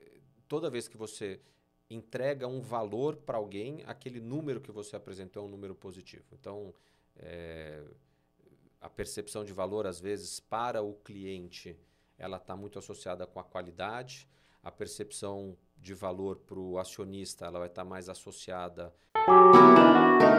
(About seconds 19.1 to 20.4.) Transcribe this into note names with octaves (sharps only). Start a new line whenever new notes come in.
A4
F#3 G4 G#5 D6
B3 E4 A#4
E3 D4 D#4
F#4
A3 D#4 A#4